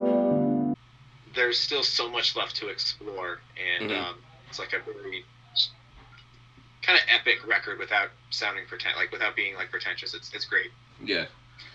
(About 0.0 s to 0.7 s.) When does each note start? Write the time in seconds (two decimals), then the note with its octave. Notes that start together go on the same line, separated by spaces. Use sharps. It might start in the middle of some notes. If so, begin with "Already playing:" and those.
Already playing: G3 A3 B3 F4
0.31 D3